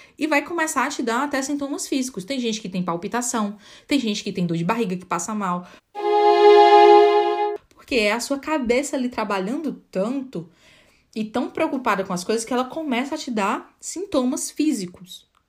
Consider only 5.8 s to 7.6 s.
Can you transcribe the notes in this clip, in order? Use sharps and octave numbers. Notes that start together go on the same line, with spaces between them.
F4 G#4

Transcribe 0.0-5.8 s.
e vai começar a te dar até sintomas físicos. Tem gente que tem palpitação, tem gente que tem dor de barriga, que passa mal,